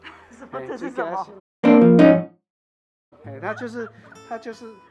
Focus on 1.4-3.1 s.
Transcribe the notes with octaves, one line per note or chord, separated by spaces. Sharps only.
A#3 C4 D4
F3
G#2 C#4 D#4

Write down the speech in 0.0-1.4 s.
什么？这是什么？